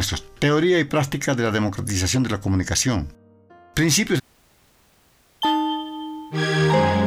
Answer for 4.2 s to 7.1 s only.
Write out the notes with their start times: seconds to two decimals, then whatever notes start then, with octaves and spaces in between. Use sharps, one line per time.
5.42 D#4 A5 G7
6.30 D#3 G4 G#6
6.70 F#2 G#3 C5 G#5 A#5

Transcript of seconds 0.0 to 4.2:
estos, teoría y práctica de la democratización de la comunicación, principios